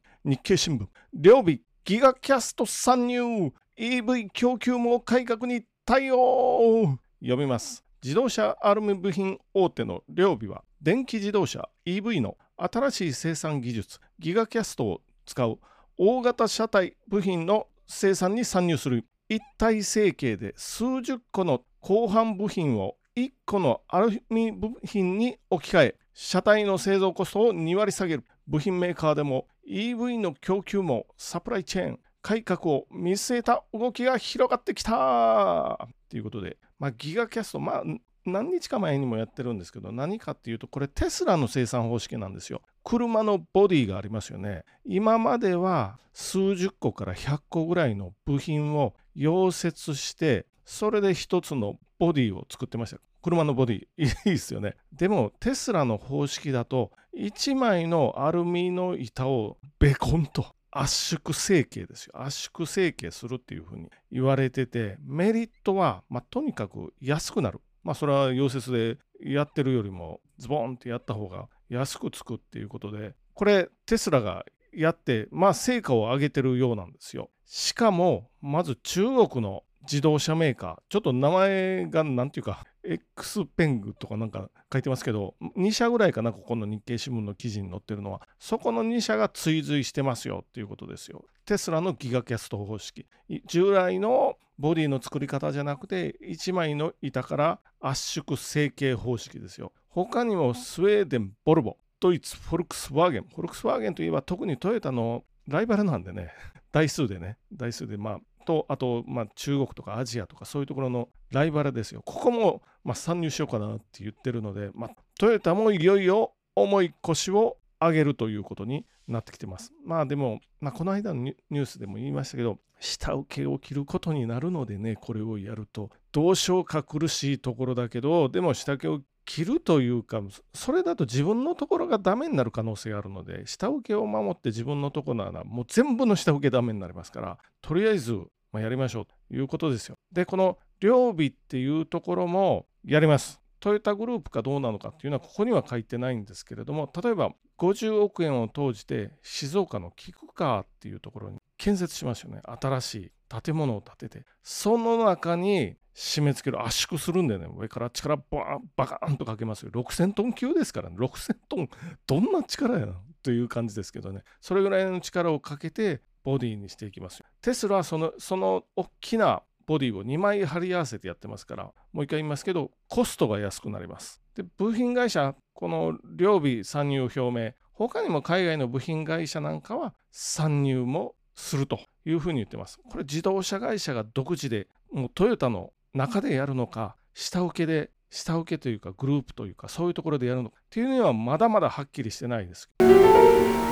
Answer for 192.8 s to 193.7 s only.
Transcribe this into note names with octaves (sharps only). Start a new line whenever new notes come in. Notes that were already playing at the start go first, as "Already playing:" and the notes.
Already playing: A#2 F#3 E4 F#4
G4
A4
A#4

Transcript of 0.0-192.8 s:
日経新聞。両日ギガキャスト参入 EV 供給網改革に対応読みます。自動車アルミ部品大手の両備は電気自動車 EV の新しい生産技術ギガキャストを使う 大型車体部品の生産に参入する。一体成形で数十個の後半部品を1個のアルミ部品に置き換え車体の製造コストを2割下げる。部品メーカーでも EV の供給もサプライチェーン改革を見据えた動きが広がってきた。ということで、まあ、ギガキャスト、まあ、何日か前にもやってるんですけど、何かっていうと、これテスラの生産方式なんですよ。車のボディがありますよね。今までは数十個から100個ぐらいの部品を溶接して、それで一つのボディを作ってました。車のボディ、 いいですよね。でも、テスラの方式だと、1枚のアルミの板をベコンと圧縮成形ですよ。圧縮成形するっていうふうに言われてて、メリットは、まあ、とにかく安くなる。まあ、それは溶接でやってるよりもズボンってやった方が安くつくっていうことで、これテスラがやって、まあ、成果を上げてるようなんですよ。しかも、まず中国の自動車メーカー、ちょっと名前がなんていうか、X ペングとかなんか書いてますけど、2社ぐらいかな、ここの日経新聞の記事に載ってるのは、そこの2社が追随してますよっていうことですよ。テスラのギガキャスト方式。従来のボディの作り方じゃなくて、1枚の板から圧縮成形方式ですよ。他にもスウェーデン、ボルボ、ドイツ、フォルクスワーゲン。フォルクスワーゲンといえば特にトヨタのライバルなんでね、台数でね、台数で、まあ、と、あと、まあ、中国とかアジアとかそういうところのライバルですよ。ここも、まあ、参入しようかなって言ってるので、まあ、トヨタもいよいよ重い腰を上げるということになってきてます。まあでも、まあ、この間のニュースでも言いましたけど、下請けを切ることになるのでね、これをやると、どうしようか苦しいところだけど、でも下請けを切るというか、それだと自分のところがダメになる可能性があるので、下請けを守って自分のところなら、もう全部の下請けダメになりますから、とりあえず、まあ、やりましょうということですよ。で、この両備っていうところもやります。トヨタグループかどうなのかっていうのはここには書いてないんですけれども、例えば50億円を投じて静岡の菊川っていうところに建設しますよね。新しい建物を建てて、その中に締め付ける、圧縮するんでね、上から力バーン、バカーンとかけますよ。6000トン級ですからね、6000トン、どんな力やなという感じですけどね、それぐらいの力をかけてボディにしていきます。テスラはその、その大きなボディを2枚貼り合わせてやってますから、もう一回言いますけど、コストが安くなります。で、部品会社、この両備参入表明、他にも海外の部品会社なんかは参入もするというふうに言ってます。これ自動車会社が独自で、もうトヨタの中でやるのか、下請けで、下請けというかグループというか、そういうところでやるのかっていうのはまだまだはっきりしてないです。